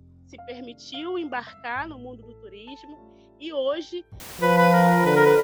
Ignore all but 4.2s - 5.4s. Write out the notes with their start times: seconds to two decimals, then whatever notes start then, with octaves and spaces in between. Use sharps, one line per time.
4.41 F3 B4
4.57 B4
4.73 A#4
5.04 D3 B4
5.16 A#4
5.26 B4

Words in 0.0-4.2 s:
se permitiu embarcar no mundo do turismo e hoje